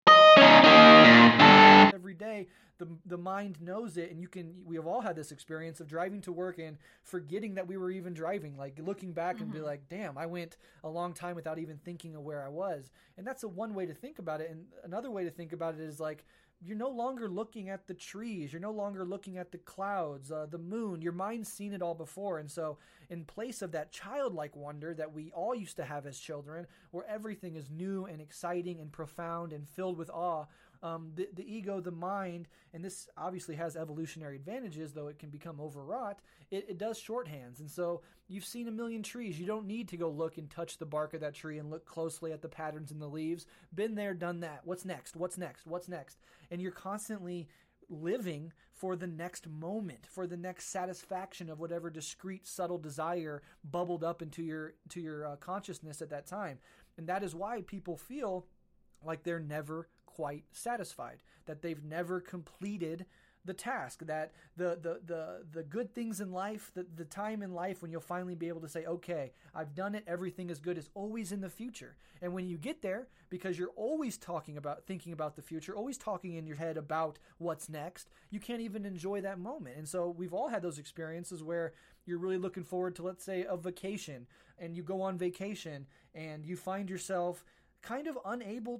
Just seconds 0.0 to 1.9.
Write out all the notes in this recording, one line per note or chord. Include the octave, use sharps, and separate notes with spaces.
D#5
C#4 D#4
A#3 D#4
A#2
G2 A4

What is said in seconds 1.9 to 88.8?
every day. The the mind knows it, and you can. We have all had this experience of driving to work and forgetting that we were even driving, like looking back mm-hmm. and be mm-hmm. like, "Damn, I went a long time without even thinking of where I was." And that's a one way to think about it. And another way to think about it is like you're no longer looking at the trees. You're no longer looking at the clouds uh, the moon. Your mind's seen it all before. And so in place of that childlike wonder that we all used to have as children where everything is new and exciting and profound and filled with awe um, the, the ego, the mind, and this obviously has evolutionary advantages, though it can become overwrought, it, it does shorthands. And so you've seen a million trees. You don't need to go look and touch the bark of that tree and look closely at the patterns in the leaves. Been there, done that. What's next? What's next? What's next? And you're constantly living for the next moment for the next satisfaction of whatever discrete subtle desire bubbled up into your to your uh, consciousness at that time and that is why people feel like they're never quite satisfied, that they've never completed the task that the the the the good things in life the, the time in life when you'll finally be able to say okay i've done it. Everything is good is always in the future. And when you get there because you're always talking about thinking about the future always talking in your head about what's next you can't even enjoy that moment. And so we've all had those experiences where you're really looking forward to let's say a vacation and you go on vacation and you find yourself kind of unable